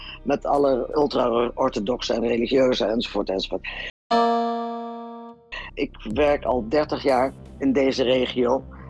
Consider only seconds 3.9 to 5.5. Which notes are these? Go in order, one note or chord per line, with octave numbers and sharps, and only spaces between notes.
A#3 E4 D5